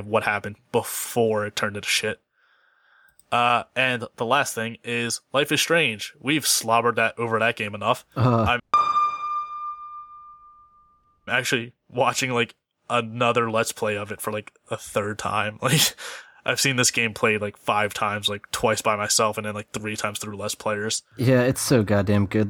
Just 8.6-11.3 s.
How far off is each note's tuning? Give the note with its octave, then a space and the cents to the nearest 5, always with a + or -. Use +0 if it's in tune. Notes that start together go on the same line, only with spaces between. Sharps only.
D6 +25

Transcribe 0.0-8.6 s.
of what happened before it turned into shit. Uh, and the last thing is Life is Strange. We've slobbered that over that game enough. Uh, I'm